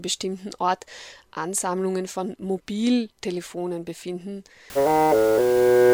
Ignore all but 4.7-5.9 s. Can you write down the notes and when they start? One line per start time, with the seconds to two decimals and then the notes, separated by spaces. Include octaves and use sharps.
4.76 C#3
4.86 D#3
5.12 A2
5.38 B2